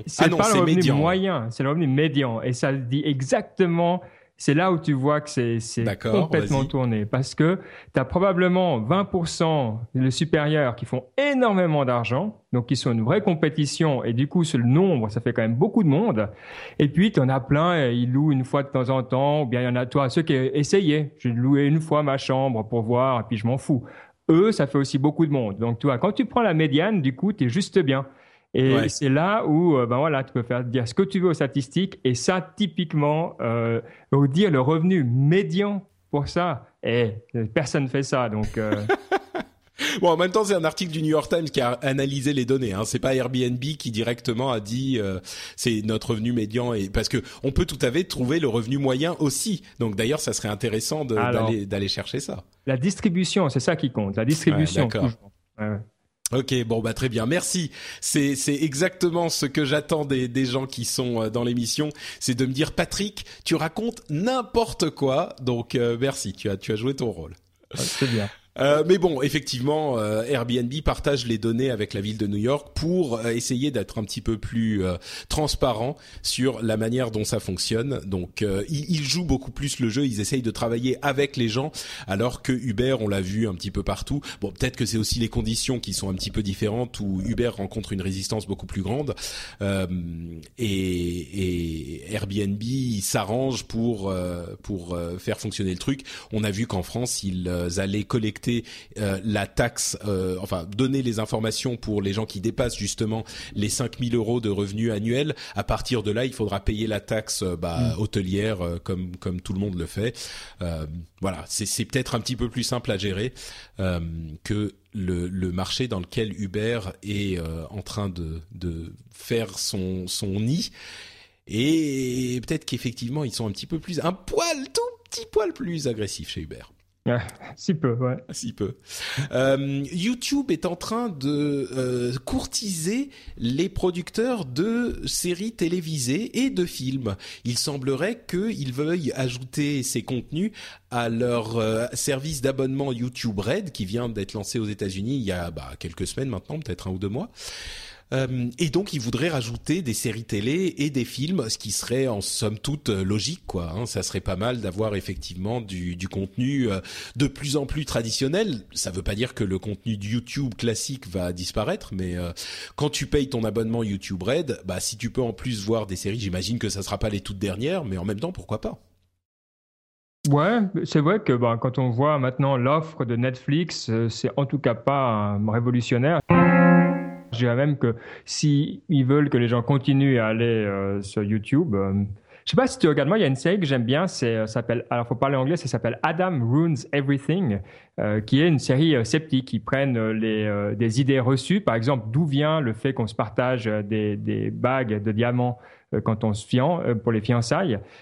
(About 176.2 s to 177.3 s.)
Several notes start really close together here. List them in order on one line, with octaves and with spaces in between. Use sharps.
F3 C4 F4 C#4